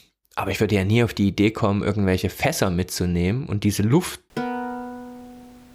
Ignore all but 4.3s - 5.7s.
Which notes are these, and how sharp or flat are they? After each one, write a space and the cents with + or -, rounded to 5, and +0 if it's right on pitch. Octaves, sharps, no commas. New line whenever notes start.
B3 +0 A#4 +0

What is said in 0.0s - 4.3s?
Aber ich würde ja nie auf die Idee kommen, irgendwelche Fässer mitzunehmen und diese Luft